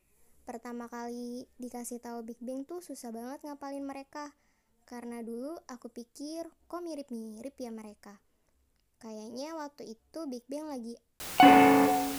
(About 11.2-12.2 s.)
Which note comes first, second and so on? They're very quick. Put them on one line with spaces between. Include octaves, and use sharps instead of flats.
F#5 C#4 C5 A4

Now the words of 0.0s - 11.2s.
Pertama kali dikasih tahu Big Bang tuh susah banget ngapalin mereka. Karena dulu aku pikir kok mirip-mirip ya mereka. Kayaknya waktu itu Big Bang lagi